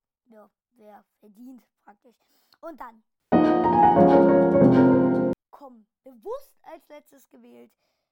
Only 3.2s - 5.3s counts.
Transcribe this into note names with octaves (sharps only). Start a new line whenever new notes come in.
F3 A#3 D#4 D#5 F#5
A#5
G#5
F#5 A#5
F3 G#3 C#4 C#5 F5
A#4 C#5
A#4 C#5
C#5
C3 F3 G#3 C4 C5
A#4
C5